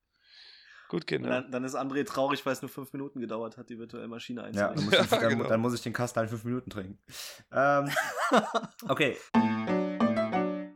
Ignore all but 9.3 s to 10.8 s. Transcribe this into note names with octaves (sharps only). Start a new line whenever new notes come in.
A2 A5
F#3 D4
A2 D5
E5
F#3 D4 F#5